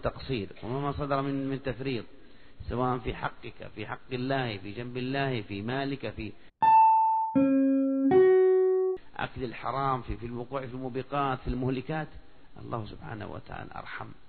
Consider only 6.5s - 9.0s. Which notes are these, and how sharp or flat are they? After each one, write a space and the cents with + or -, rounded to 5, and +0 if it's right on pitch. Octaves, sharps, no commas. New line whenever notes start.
A5 +15
C#4 -45
F#4 +20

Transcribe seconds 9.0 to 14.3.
أكل الحرام في في الوقوع في الموبقات في المهلكات الله سبحانه وتعالى أرحم